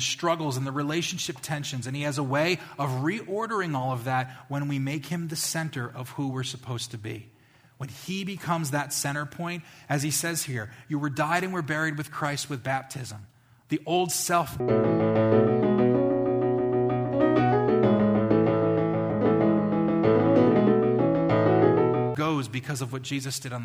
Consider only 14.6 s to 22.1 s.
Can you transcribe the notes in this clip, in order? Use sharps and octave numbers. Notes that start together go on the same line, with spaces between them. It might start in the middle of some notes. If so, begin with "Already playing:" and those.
Already playing: B2
A2 A3
E3
A2
A2
B2 A3
B2
B2 G#3
B2 B3
B2 C#4
B2
B2
B2
B2
B2
B2
B2
C#4
B2 D#4
B2 F#4
B2 G#4
B2 A3
A2 G#3
A2 G#3
A2 A3
E3 A3
A2 A3
E3
E3
A2
A2 G#3
B3
E3 A3
A2 G#3
E3
E3
E3
A2 A3
B3
E3
C#4
B2 B3
A3
B2 G#3
B2 A3
B2
E3 C#4
E3
A2 D#4
E3 F#4
B2 G#4
B2 A4
B2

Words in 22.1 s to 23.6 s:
goes because of what Jesus did on